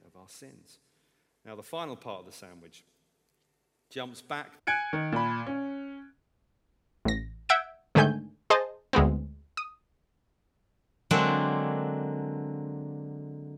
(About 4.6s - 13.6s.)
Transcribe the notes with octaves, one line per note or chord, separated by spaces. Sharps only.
G#5 F#6 G#6 C#7 D7
D#3
A#2 B5
C#4
A1 A#6
E5 F#5 E6 G6 G#6 D7
G#2 D3 D#3 A3 G#5 G6
G#4 C5 D#5 A5
D2 G#3 B3 C4
D#6
D3 F#3 G#3 A#3 C4 D4